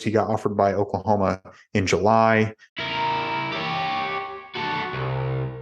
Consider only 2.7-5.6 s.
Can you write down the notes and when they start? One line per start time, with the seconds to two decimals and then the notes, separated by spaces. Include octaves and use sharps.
2.78 E4 A#4
3.52 G4 C#5
4.55 F#4 A4
4.93 C2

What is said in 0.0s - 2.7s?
He got offered by Oklahoma in July.